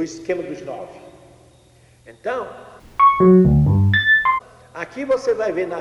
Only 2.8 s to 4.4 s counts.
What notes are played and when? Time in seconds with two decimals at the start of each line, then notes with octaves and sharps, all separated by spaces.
3.00 C#6
3.20 F#3
3.45 D2
3.66 G2
3.94 A6
4.25 C6